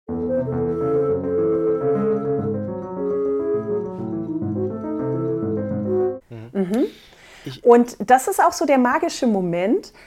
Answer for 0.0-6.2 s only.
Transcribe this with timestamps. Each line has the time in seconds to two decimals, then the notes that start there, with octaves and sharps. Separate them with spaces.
0.08 E2 A4
0.22 E2
0.28 C5
0.37 C3
0.46 A4
0.52 E2
0.65 E3 A4
0.81 C#3
0.95 C4
1.09 F#2
1.23 C4 A4
1.38 E3
1.52 C4
1.67 C4
1.81 C#3
1.95 G#3
2.10 C#3
2.25 C#3
2.38 G#2
2.54 C4
2.68 F#3
2.82 F#3
2.97 C#4 G#4
3.11 C#4
3.25 C#4
3.39 E4
3.54 A2
3.69 F#3
3.84 F#3
3.98 A2
4.12 E3 E4
4.26 E3 D#4
4.41 G#2 E4
4.55 C4 F#4
4.70 A3 A4
4.84 D#4
4.99 C3
5.14 E3
5.28 E3
5.42 G#2
5.57 C4
5.71 G#2
5.85 C4 F#4
6.00 C4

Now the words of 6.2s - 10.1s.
Mhm. Mhm. Und das ist auch so der magische Moment,